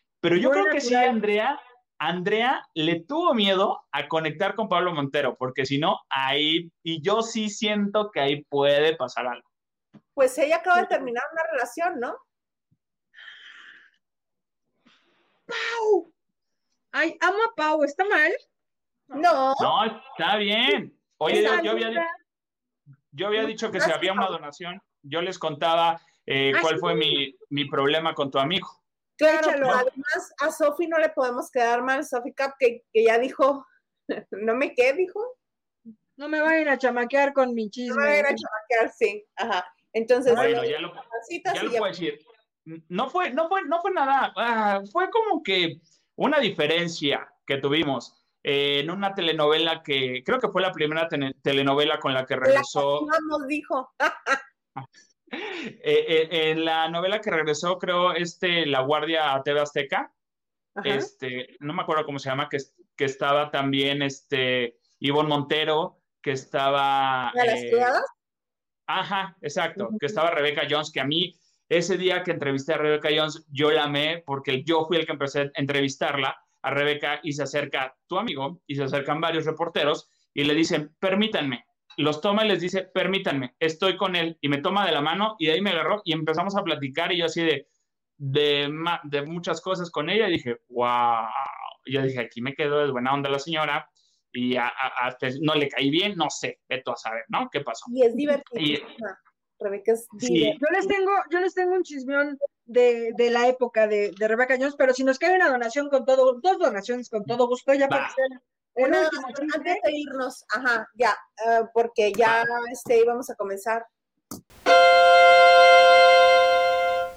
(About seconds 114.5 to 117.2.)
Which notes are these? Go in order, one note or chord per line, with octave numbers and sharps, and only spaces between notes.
C5 F5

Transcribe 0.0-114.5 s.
pero yo Muy creo que sí. Andrea, Andrea le tuvo miedo a conectar con Pablo Montero, porque si no, ahí, y yo sí siento que ahí puede pasar algo. Pues ella acaba de terminar una relación, ¿no? Ay, amo a Pau, ¿está mal? No. No, está bien. Oye, yo, yo había, yo había dicho que si había una donación, yo les contaba eh, cuál fue mi, mi problema con tu amigo. Claro, Échalo. además a Sofi no le podemos quedar mal, Sofi Cap, que, que ya dijo, no me qué, dijo, No me vayan a chamaquear con mi no chisme. me van a chamaquear, sí, ajá. Entonces, Bueno, ya lo, ya y lo ya- puedo decir. No fue, no fue, no fue nada. ah, fue como que una diferencia que tuvimos eh, en una telenovela que creo que fue la primera telenovela con la que la regresó. vamos, dijo. eh, eh, en la novela que regresó, creo, este La Guardia a TV Azteca. Ajá. este, no me acuerdo cómo se llama, que, que estaba también este Ivonne Montero, que estaba. ¿De las criadas? Ajá, exacto, que estaba Rebeca Jones, que a mí ese día que entrevisté a Rebeca Jones, yo la amé porque yo fui el que empecé a entrevistarla a Rebeca y se acerca tu amigo y se acercan varios reporteros y le dicen, permítanme. Los toma y les dice, permítanme, estoy con él. Y me toma de la mano y de ahí me agarró y empezamos a platicar y yo así de, de, de muchas cosas con ella y dije, wow. Yo dije, aquí me quedo de buena onda la señora y a- a- a- no le caí bien, no sé, veto a saber, ¿no? ¿Qué pasó? Y es divertidísima. Rebeca es Sí. divertida. Yo les tengo, yo les tengo un chismeón de, de la época de, de Rebeca Jones, pero si nos cae una donación con todo, dos donaciones con todo gusto, ya para Una- antes de irnos, ajá, ya, eh, porque ya este, íbamos a comenzar.